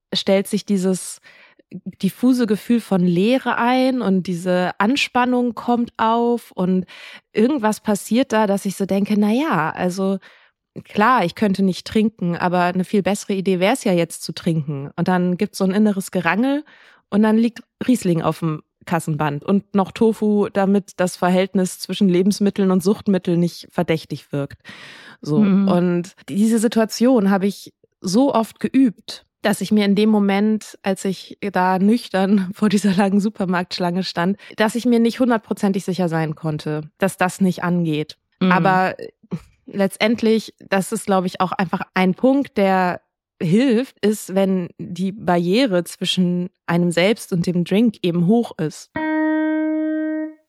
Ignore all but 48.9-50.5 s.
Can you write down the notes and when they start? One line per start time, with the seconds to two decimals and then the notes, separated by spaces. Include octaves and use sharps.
48.96 D#4